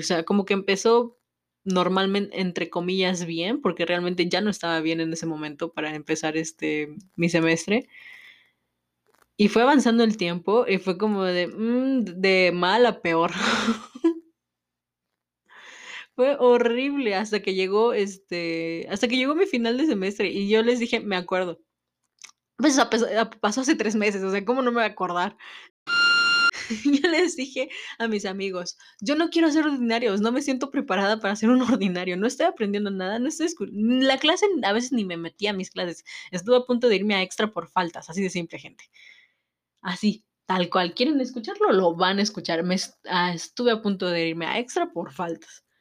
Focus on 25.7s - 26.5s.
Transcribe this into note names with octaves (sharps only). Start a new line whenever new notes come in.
F6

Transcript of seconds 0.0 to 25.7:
O sea, como que empezó normalmente, entre comillas, bien, porque realmente ya no estaba bien en ese momento para empezar este, mi semestre. Y fue avanzando el tiempo y fue como de, mm, de mal a peor. Fue horrible hasta que llegó, este, hasta que llegó mi final de semestre y yo les dije, me acuerdo. Pues pasó hace tres meses, o sea, ¿cómo no me voy a acordar?